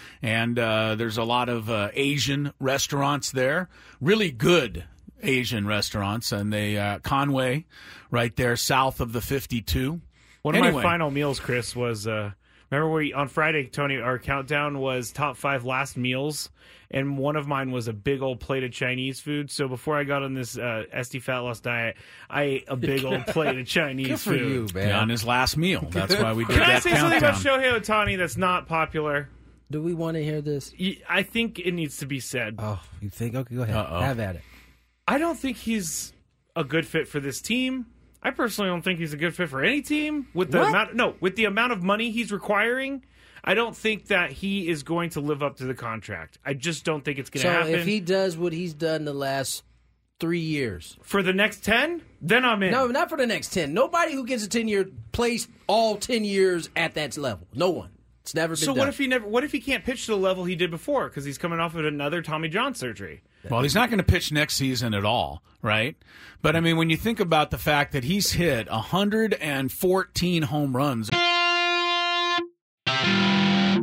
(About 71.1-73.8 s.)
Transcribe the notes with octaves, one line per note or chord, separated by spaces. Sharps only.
F4
G4 E5
G3 F4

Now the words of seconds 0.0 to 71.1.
and uh, there's a lot of uh, Asian restaurants there. Really good Asian restaurants, and they uh, Convoy, right there south of the 52. One of my final meals, Chris, was uh, remember we on Friday, Tony. Our countdown was top five last meals, and one of mine was a big old plate of Chinese food. So before I got on this uh, SD fat loss diet, I ate a big old plate of Chinese Good for food. you, man. Yeah, on his last meal. That's why we did Can I that say something about Shohei Ohtani that's not popular? Do we want to hear this? I think it needs to be said. Oh, you think? Okay, go ahead. Uh-oh. Have at it. I don't think he's a good fit for this team. I personally don't think he's a good fit for any team with the What? amount no, with the amount of money he's requiring. I don't think that he is going to live up to the contract. I just don't think it's going to happen. So happen. if he does what he's done the last three years, for the next 10, then I'm in. no, not for the next ten. Nobody who gets a ten year place all ten years at that level. No one. It's never been so done. what if he never what if he can't pitch to the level he did before cuz he's coming off of another Tommy John surgery? Well, he's not going to pitch next season at all, right? But I mean, when you think about the fact that he's hit 114 home runs